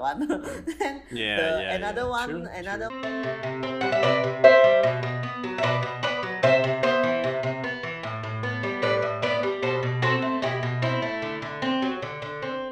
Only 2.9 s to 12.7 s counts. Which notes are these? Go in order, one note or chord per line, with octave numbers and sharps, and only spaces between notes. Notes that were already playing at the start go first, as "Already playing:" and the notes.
Already playing: C4
A3
C3
C3
C4
G3 F#5
E5
C3 B4 D5
C3
C4 C5 E5
G3
B2
B2
B3
F#3
E5
B2 B4 D5
B2
B3 B4 D5
F#3
C3 C5 E5
C3
B3 C5 E5
E3
C3
C3
B3
E3
A2
A2
B3
G3
A2 B4 D5
A2
B3 B4 D5
G3
B2 A4 C5
B2
C4 F#4 A4
A3
B2 E4 G4
B2
C4 E4
A3
D3
D3
C4
F#3
D3
D3
C4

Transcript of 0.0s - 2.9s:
one then Yeah, the, yeah, another yeah. one True, another true.